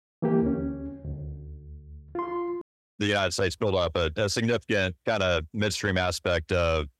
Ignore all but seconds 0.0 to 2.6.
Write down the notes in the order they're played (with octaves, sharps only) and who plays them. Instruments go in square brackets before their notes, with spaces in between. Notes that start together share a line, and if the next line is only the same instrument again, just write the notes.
[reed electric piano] E3 A#3 G4
D2 C#4
D2
F4 C6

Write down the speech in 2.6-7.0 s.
the United States build up a, a significant kind of midstream aspect of,